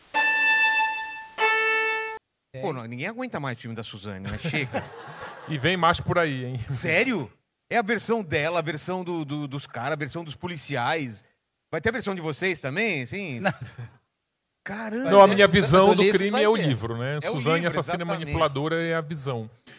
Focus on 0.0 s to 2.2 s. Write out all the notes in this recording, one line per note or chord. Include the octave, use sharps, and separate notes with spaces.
A5
A4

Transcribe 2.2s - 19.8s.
Pô, não, ninguém aguenta mais o filme da Suzane, né? Chega. E vem mais por aí, hein? Sério? É a versão dela, a versão do, do- dos caras, a versão dos policiais. Vai ter a versão de vocês também, assim? Caramba! Não, a minha visão do crime é o livro, né? É Suzane, livro, assassina exatamente. manipuladora, é a visão.